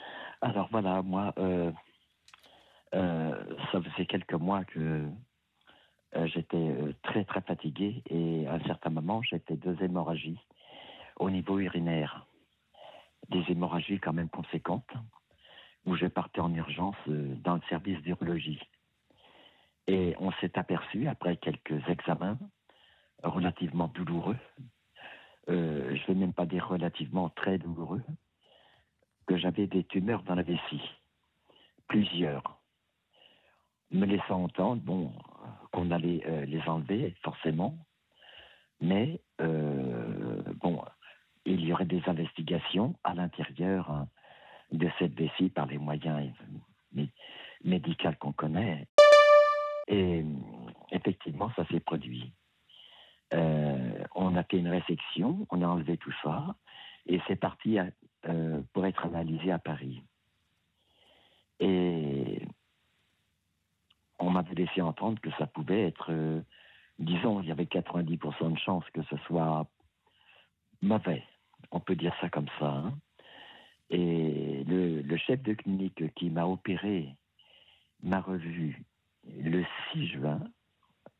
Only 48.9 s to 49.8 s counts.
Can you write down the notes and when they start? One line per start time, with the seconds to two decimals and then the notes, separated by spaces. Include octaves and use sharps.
48.98 D5
49.12 D5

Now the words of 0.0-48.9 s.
Alors voilà, moi, euh, euh, ça faisait quelques mois que euh, j'étais très très fatigué et à un certain moment, fait deux hémorragies au niveau urinaire. Des hémorragies quand même conséquentes où je partais en urgence dans le service d'urologie. Et on s'est aperçu, après quelques examens relativement douloureux, euh, je ne vais même pas dire relativement très douloureux, que j'avais des tumeurs dans la vessie. Plusieurs. Me laissant entendre, bon, qu'on allait euh, les enlever, forcément. Mais, euh, bon, il y aurait des investigations à l'intérieur hein, de cette vessie par les moyens médicaux qu'on connaît.